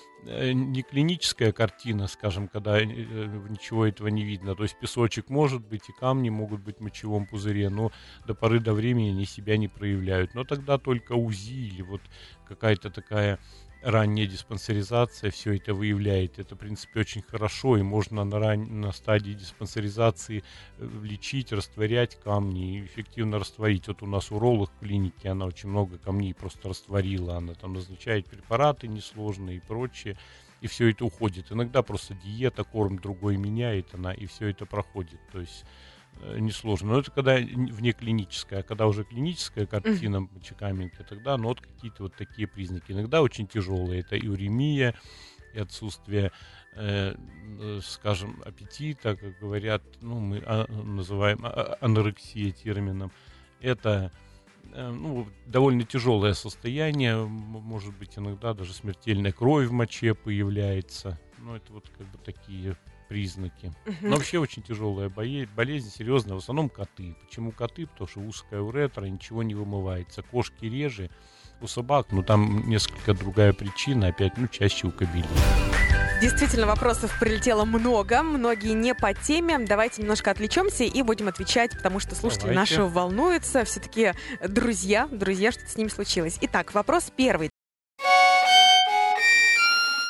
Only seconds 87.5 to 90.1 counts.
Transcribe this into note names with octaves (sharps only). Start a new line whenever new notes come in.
C#5 F#5
F#5 G6
G#4 F#5
A#6 D7
F6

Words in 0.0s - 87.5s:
Э, не клиническая картина, скажем, когда э, ничего этого не видно. То есть песочек может быть, и камни могут быть в мочевом пузыре, но до поры до времени они себя не проявляют. Но тогда только УЗИ или вот какая-то такая ранняя диспансеризация все это выявляет. Это, в принципе, очень хорошо, и можно на, ран... на стадии диспансеризации э, лечить, растворять камни эффективно растворить. Вот у нас уролог в клинике, она очень много камней просто растворила, она там назначает препараты несложные и прочее, и все это уходит. Иногда просто диета, корм другой меняет она, и все это проходит. То есть Э, несложно. Но это когда вне клиническая, а когда уже клиническая картина мочекаменки, тогда ну, вот какие-то вот такие признаки. Иногда очень тяжелые. Это и уремия, и отсутствие, э, э скажем, аппетита, как говорят, ну, мы а, называем а, анорексия термином. Это э, ну, довольно тяжелое состояние, может быть, иногда даже смертельная кровь в моче появляется. Ну, это вот как бы такие признаки. Но вообще очень тяжелая болезнь, серьезная. В основном коты. Почему коты? Потому что узкая уретра, ничего не вымывается. Кошки реже, у собак, ну там несколько другая причина, опять, ну чаще у кобелей. Действительно, вопросов прилетело много, многие не по теме. Давайте немножко отвлечемся и будем отвечать, потому что слушатели Давайте. наши волнуются. Все-таки друзья, друзья, что-то с ними случилось. Итак, вопрос первый.